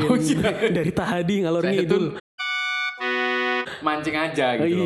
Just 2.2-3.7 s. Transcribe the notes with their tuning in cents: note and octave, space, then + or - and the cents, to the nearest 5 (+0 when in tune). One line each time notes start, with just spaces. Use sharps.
F#5 -5 D6 +0
B3 +5 F#4 +0